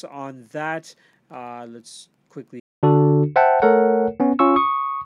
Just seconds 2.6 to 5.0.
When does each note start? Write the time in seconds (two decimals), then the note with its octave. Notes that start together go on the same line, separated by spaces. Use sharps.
2.83 D3 D4 F#4 A4
3.36 C5 E5 F#5 G5 A5
3.62 A3 A4 A#4 C#5 F#5
4.20 B3 C#4
4.39 C#4 F4 C#6 E6
4.56 C#6 D#6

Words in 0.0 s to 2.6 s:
on that. Uh, let's quickly